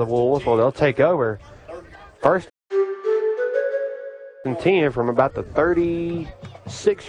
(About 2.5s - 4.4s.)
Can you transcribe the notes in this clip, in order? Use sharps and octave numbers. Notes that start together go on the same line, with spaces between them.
G4
A4
B4
C#5
C#5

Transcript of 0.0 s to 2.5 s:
the Wolves, well, they'll take over. First